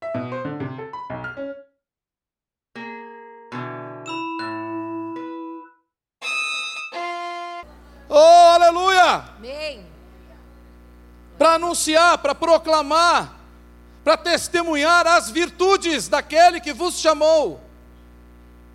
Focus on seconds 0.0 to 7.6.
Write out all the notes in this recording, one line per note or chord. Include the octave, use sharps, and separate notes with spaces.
E5
B2
C5
D3
C3
A4
B5
B1
F6
C#4
A#3 G#4
B2 D3 E3
E4 B5 E6 E7
A2 F#6
B4
D#6 E6
F4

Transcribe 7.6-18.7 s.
Oh, aleluia! Para anunciar, para proclamar, para testemunhar as virtudes daquele que vos chamou.